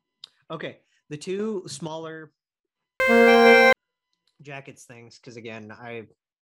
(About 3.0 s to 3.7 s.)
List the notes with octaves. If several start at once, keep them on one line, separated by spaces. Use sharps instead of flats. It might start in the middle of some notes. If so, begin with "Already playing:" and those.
Already playing: C5
A#3
G5
C5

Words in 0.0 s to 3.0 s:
okay the two smaller